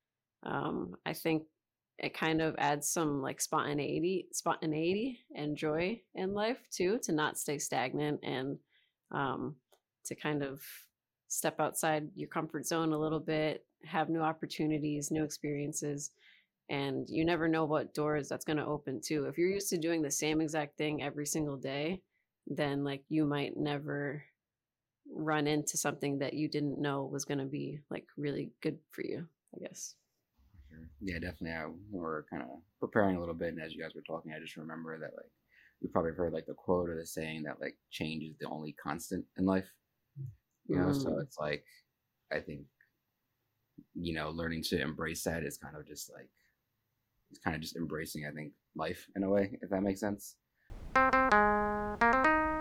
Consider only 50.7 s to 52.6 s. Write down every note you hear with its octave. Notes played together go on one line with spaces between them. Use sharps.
C4
C4
G#3
A#3
C4
D#4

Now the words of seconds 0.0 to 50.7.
um, I think it kind of adds some like spontaneity, spontaneity and joy in life too, to not stay stagnant and um, to kind of step outside your comfort zone a little bit, have new opportunities, new experiences and you never know what doors that's going to open too if you're used to doing the same exact thing every single day then like you might never run into something that you didn't know was going to be like really good for you i guess sure. yeah definitely I, we're kind of preparing a little bit and as you guys were talking i just remember that like we probably heard like the quote or the saying that like change is the only constant in life you know mm. so it's like i think you know learning to embrace that is kind of just like it's kind of just embracing, I think, life in a way, if that makes sense.